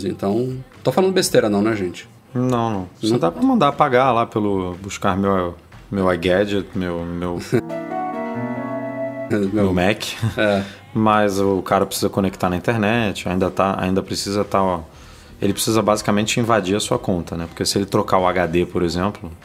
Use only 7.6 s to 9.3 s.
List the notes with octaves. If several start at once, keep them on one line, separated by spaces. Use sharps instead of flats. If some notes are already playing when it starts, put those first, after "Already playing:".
Already playing: E3 A#3
D4 E5
F#4 F#5
A#3 E5
B2
C#4